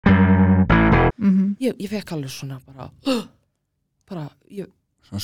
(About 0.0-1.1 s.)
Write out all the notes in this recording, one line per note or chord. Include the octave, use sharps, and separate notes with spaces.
F#2 G3
A1 E3
E1 E3